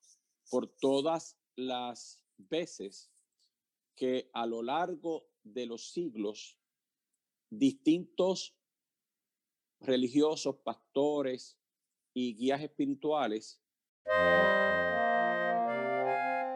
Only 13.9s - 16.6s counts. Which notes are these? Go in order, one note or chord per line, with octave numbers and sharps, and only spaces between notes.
F2 C5 D#5
G3
F2
A#3
F3
A#3
C3 D5 F5
C4
F5 G#5
C4